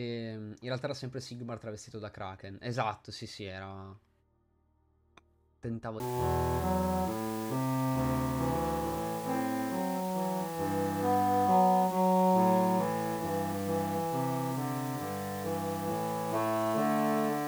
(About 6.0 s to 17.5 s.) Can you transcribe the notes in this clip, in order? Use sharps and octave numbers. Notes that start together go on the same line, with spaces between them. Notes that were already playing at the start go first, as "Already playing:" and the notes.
Already playing: B2
E2
F#3
A2
C3
D2
E3
A2
C4
F#3
E3
G2
B3
F#3
F#3
A2
E3
G2
E3
C3
D3
G2
E3
A2
A3
D3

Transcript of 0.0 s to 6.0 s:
ehm, in realtà era sempre Sigmar travestito da Kraken. Esatto, sì, sì, era. Tentava